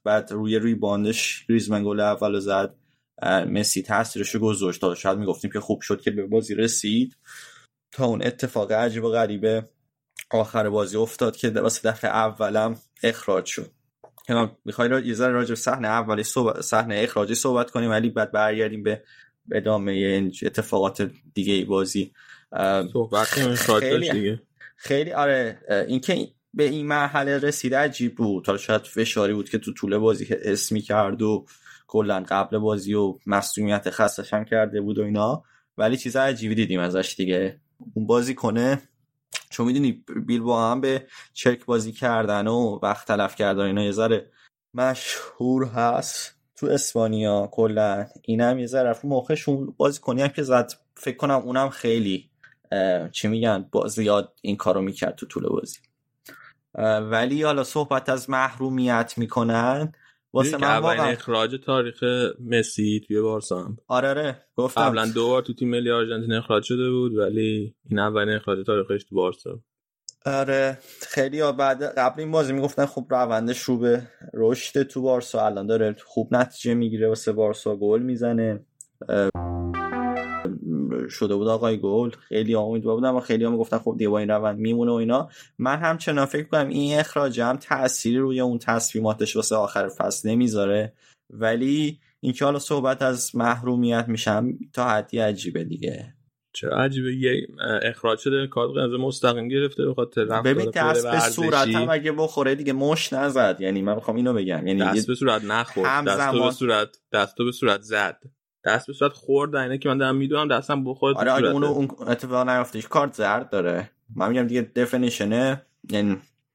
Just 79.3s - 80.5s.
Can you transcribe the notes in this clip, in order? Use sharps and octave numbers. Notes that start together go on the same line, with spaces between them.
F2
G4
B3
E5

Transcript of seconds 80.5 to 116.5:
شده بود آقای گل. خیلی امیدوار بودم و خیلی هم گفتن خب دیگه با این روند میمونه و اینا. من هم چنان فکر کنم این اخراج هم تأثیری روی اون تصمیماتش واسه آخر فصل نمی‌ذاره. ولی اینکه حالا صحبت از محرومیت میشم تا حدی عجیبه دیگه. چرا عجیبه. یه اخراج شده کار قرمز مستقیم گرفته به خاطر ببین دست به صورت هم اگه بخوره دیگه مش نزد. یعنی من می‌خوام اینو بگم. یعنی دست به صورت نخورد. دست. به صورت دست به صورت زد. دست به صورت خورد اینه که من دارم می‌دونم دستم بخورد آره اگه اونو اون اتفاق نیفته کارت زرد داره. من میگم دیگه دفنیشنه یعنی